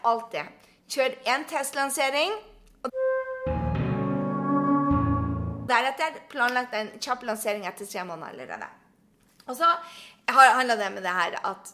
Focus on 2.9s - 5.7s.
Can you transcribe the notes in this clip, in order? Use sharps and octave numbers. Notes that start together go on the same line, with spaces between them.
C5
A#1 D#2 G#5
B2 D3 G3 C#4
E2 A2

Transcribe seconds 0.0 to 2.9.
alltid. Kjør én testlansering, og